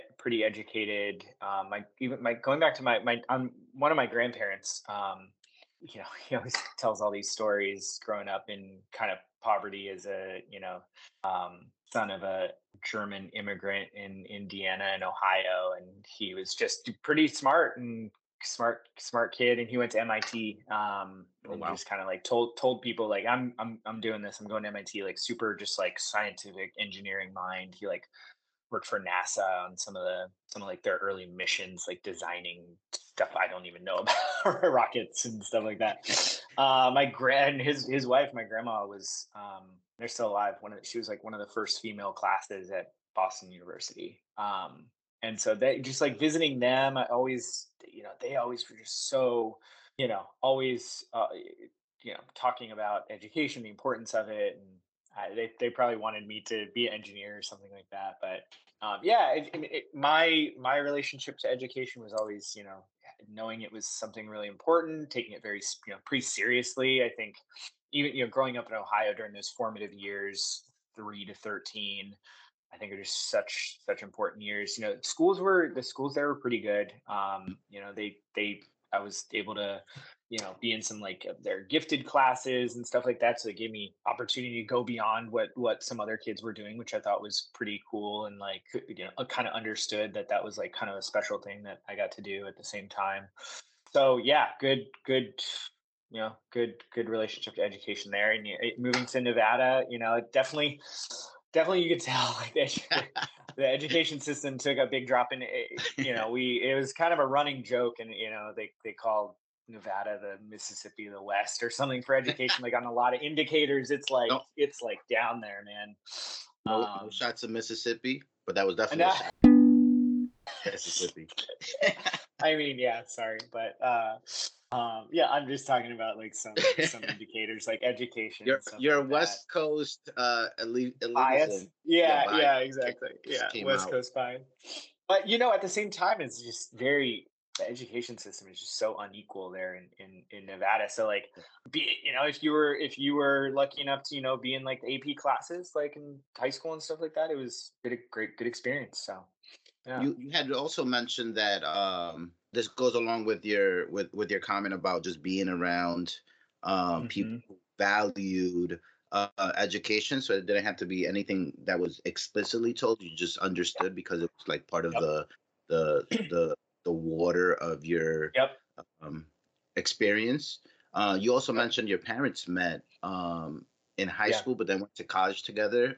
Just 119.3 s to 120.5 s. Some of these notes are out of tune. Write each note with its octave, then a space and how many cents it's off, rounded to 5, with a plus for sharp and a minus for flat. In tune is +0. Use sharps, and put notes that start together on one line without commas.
B3 -15 D4 +0